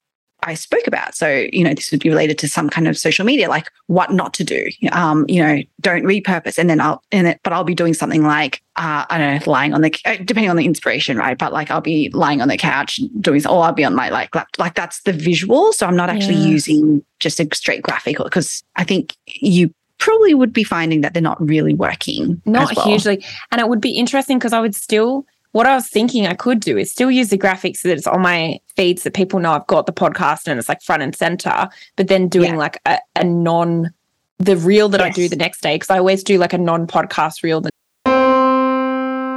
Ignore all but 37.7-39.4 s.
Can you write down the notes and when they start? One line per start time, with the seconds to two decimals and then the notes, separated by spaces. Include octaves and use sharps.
38.06 C4